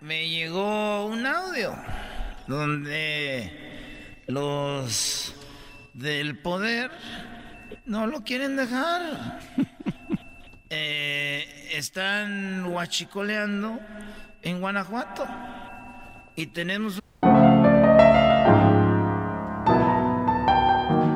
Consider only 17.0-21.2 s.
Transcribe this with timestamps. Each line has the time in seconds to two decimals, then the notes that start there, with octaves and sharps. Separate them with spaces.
17.23 C#3 F3 A3 C4 F#5
17.34 E5
17.43 F5
17.64 D5
17.84 D#5
17.99 E5
18.14 F5
18.30 F5
18.45 G#2 F3 G#3 C#4 F4 G5
19.66 B2 F#3 B3 E4 A5
19.87 A#5
20.28 A5
20.48 G5
20.69 G5
20.89 D#3 F#3 A#3